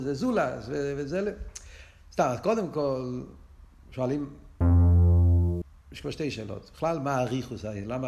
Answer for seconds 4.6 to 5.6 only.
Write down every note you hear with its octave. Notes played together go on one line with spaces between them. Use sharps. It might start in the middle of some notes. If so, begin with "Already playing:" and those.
F2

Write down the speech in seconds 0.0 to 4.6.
זה זולס, וזה... סתם, אז קודם כל, שואלים,